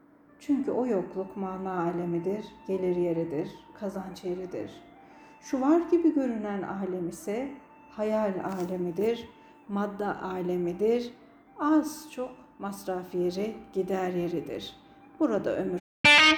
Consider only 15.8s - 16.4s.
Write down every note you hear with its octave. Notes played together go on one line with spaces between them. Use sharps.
D4
D#4